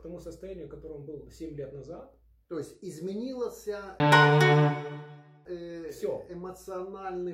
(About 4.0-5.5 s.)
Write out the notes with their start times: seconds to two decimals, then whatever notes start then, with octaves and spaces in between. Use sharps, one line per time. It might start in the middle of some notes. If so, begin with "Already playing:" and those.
Already playing: D3
4.12 A#4 F#5 C6
4.41 F#4